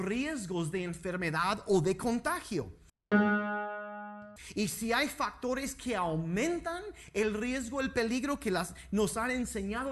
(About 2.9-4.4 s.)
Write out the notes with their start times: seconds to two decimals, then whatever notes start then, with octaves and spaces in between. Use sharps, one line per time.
3.12 G#3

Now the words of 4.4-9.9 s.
Y si hay factores que aumentan el riesgo, el peligro que las, nos han enseñado